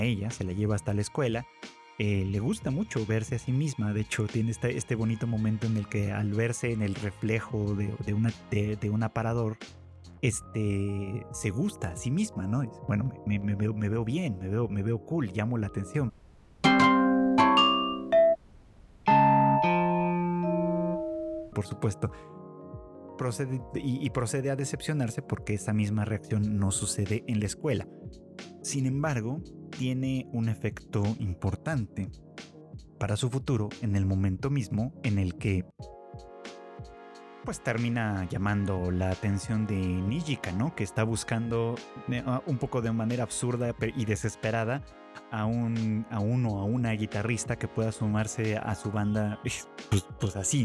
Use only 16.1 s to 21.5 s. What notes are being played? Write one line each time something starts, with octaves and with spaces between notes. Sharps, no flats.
G3 C4 C6
C5 F5 C6
E4 C5 C#5 A5
D6 F7
E5
C#3 G#3 D#5 G5 A5 A#5
F3
E4 D#5